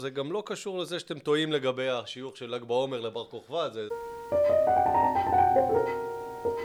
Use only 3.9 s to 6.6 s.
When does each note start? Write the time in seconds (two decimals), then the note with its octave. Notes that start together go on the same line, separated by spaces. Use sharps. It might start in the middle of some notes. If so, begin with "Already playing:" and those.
Already playing: A#4
4.32 D5
4.50 D#5
4.67 F#5
4.76 G5
4.86 A5
4.94 A#5
5.03 A5
5.15 G5
5.27 A5
5.32 F#5
5.38 G5
5.56 C5
5.69 A4
5.75 A#4
6.45 A#4